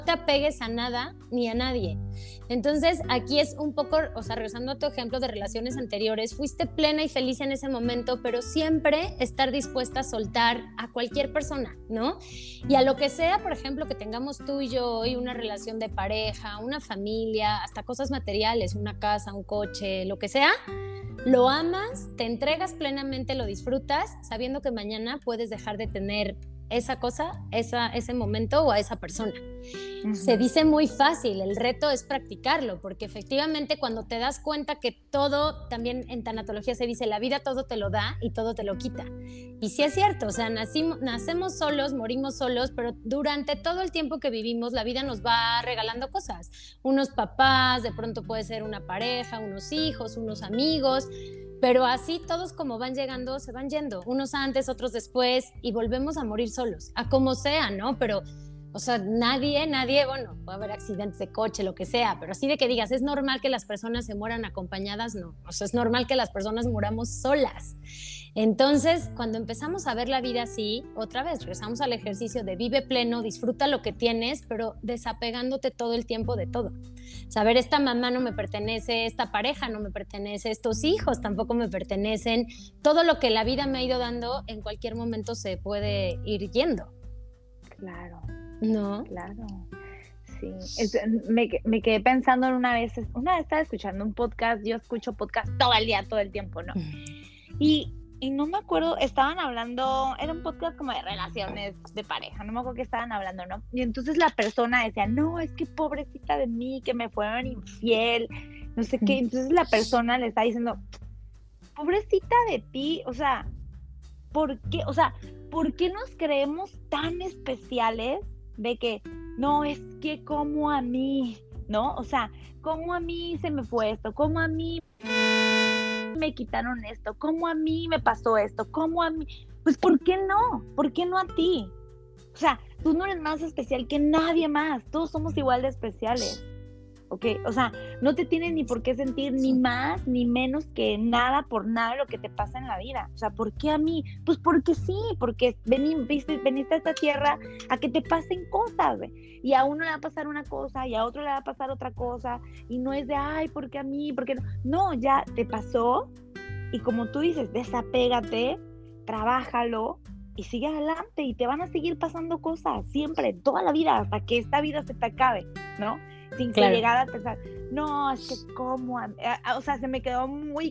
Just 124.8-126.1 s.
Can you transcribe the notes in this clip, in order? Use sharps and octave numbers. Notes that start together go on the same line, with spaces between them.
A3 B4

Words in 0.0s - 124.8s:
te apegues a nada ni a nadie. Entonces, aquí es un poco, o sea, regresando a tu ejemplo de relaciones anteriores, fuiste plena y feliz en ese momento, pero siempre estar dispuesta a soltar a cualquier persona, ¿no? Y a lo que sea, por ejemplo, que tengamos tú y yo hoy una relación de pareja, una familia, hasta cosas materiales una casa, un coche, lo que sea, lo amas, te entregas plenamente, lo disfrutas, sabiendo que mañana puedes dejar de tener esa cosa, esa, ese momento o a esa persona. Se dice muy fácil, el reto es practicarlo, porque efectivamente cuando te das cuenta que todo, también en tanatología se dice, la vida todo te lo da y todo te lo quita. Y sí es cierto, o sea, nacimos, nacemos solos, morimos solos, pero durante todo el tiempo que vivimos, la vida nos va regalando cosas. Unos papás, de pronto puede ser una pareja, unos hijos, unos amigos pero así todos como van llegando, se van yendo, unos antes, otros después, y volvemos a morir solos, a como sea, ¿no? Pero O sea, nadie, nadie, bueno, puede haber accidentes de coche, lo que sea, pero así de que digas, es normal que las personas se mueran acompañadas, no. O sea, es normal que las personas muramos solas. Entonces, cuando empezamos a ver la vida así, otra vez regresamos al ejercicio de vive pleno, disfruta lo que tienes, pero desapegándote todo el tiempo de todo. Saber, esta mamá no me pertenece, esta pareja no me pertenece, estos hijos tampoco me pertenecen. Todo lo que la vida me ha ido dando, en cualquier momento se puede ir yendo. Claro. No. Claro. Sí. me, me, quedé pensando en una vez, una vez estaba escuchando un podcast, yo escucho podcast todo el día, todo el tiempo, ¿no? Y y no me acuerdo, estaban hablando, era un podcast como de relaciones de pareja, no me acuerdo qué estaban hablando, ¿no? Y entonces la persona decía, no, es que pobrecita de mí, que me fueron infiel, no sé qué. Entonces la persona le está diciendo, pobrecita de ti, o sea, ¿por qué? O sea, ¿por qué nos creemos tan especiales de que, no, es que como a mí, ¿no? O sea, ¿cómo a mí se me fue esto? ¿Cómo a mí